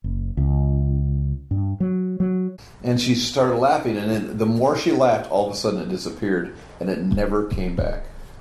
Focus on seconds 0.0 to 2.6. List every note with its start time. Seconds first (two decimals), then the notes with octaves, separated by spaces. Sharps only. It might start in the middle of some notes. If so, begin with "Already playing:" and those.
0.04 F#1
0.37 C#2
1.51 G2
1.80 F#3
2.20 F#3